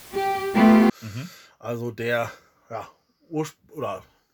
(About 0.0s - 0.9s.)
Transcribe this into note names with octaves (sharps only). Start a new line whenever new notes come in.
G4
A3 B3 F4 G4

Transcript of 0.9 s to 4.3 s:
Mhm. Also der ja, Ursprung oder